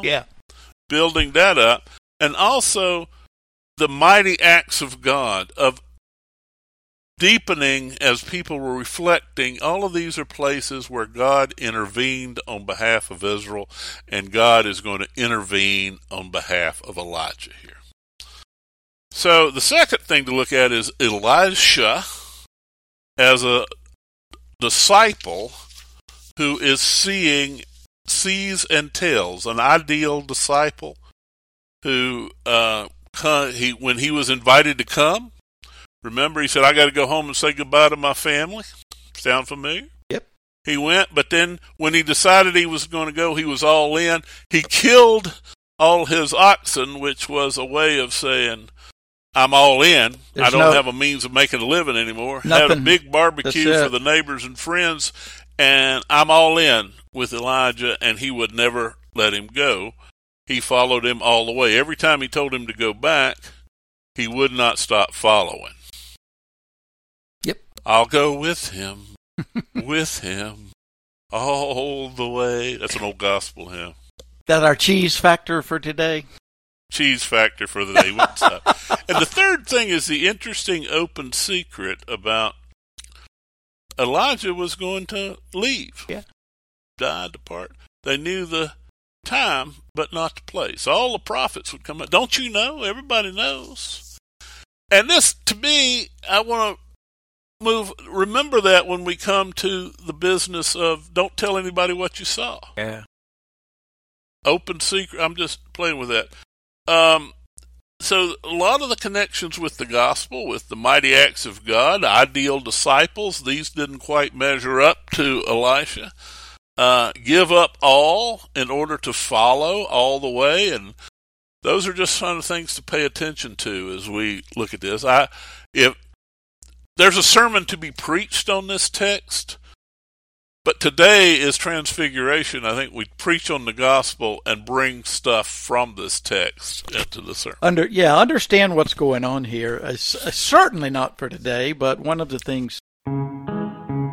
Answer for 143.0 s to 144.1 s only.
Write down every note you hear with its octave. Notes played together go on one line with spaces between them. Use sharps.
C#3
E3 G#3
C#3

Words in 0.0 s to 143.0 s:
Yeah. Building that up. And also the mighty acts of God, of deepening as people were reflecting. All of these are places where God intervened on behalf of Israel, and God is going to intervene on behalf of Elijah here. So the second thing to look at is Elisha as a disciple who is seeing, sees and tells, an ideal disciple who, uh, he when he was invited to come, remember he said, "I got to go home and say goodbye to my family." Sound familiar? Yep. He went, but then when he decided he was going to go, he was all in. He killed all his oxen, which was a way of saying, I'm all in. I don't no- have a means of making a living anymore. Had a Nothing. big barbecue for the neighbors and friends, and I'm all in with Elijah, and he would never let him go. He followed him all the way. Every time he told him to go back, he would not stop following. Yep. I'll go with him, with him, all the way. That's an old gospel hymn. That our cheese factor for today. cheese factor for the day. and the third thing is the interesting open secret about Elijah was going to leave. Yeah. Die, depart. They knew the time, but not the place. All the prophets would come out. Don't you know? Everybody knows. And this, to me, I want to move. Remember that when we come to the business of don't tell anybody what you saw. Yeah. Open secret. I'm just playing with that. Um, so a lot of the connections with the gospel, with the mighty acts of God, ideal disciples, these didn't quite measure up to Elisha. Uh, give up all in order to follow all the way, and those are just kind of things to pay attention to as we look at this. I, if there's a sermon to be preached on this text, but today is transfiguration. I think we preach on the gospel and bring stuff from this text into the sermon. Under yeah, understand what's going on here. It's, uh, certainly not for today, but one of the things